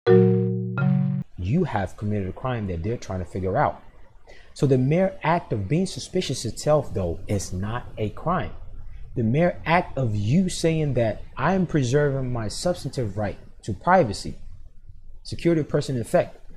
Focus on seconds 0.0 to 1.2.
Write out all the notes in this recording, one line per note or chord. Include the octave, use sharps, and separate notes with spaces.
A#2 F#3 F#4 A#4
C#3 F#3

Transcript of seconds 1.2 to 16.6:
you have committed a crime that they're trying to figure out. So the mere act of being suspicious itself, though, is not a crime. The mere act of you saying that I am preserving my substantive right to privacy, security of person in effect,